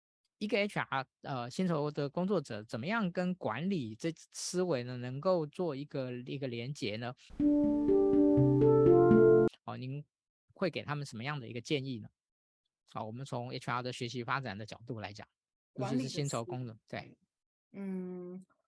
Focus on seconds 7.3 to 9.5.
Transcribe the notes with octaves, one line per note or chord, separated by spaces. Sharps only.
D4
A3
G4
D4
C3
A4
F4
A3